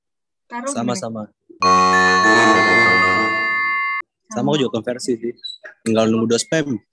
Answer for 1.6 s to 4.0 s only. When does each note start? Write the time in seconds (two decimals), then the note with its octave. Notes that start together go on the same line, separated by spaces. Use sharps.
1.62 F#2 C#6
1.78 C#6
1.93 A6
2.08 C#6
2.24 A2 A6
2.35 A#2
2.40 A2 C#6
2.55 F#2 C7
2.61 A2
2.66 F#2
2.71 A#2 C7
2.86 F#2 D#6
3.02 F#2 D#6
3.17 A2 D#6